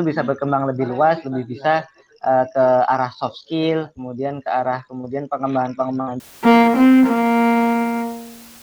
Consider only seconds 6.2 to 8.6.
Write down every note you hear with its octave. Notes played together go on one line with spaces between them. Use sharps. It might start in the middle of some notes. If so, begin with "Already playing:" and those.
A#3
C4
A#3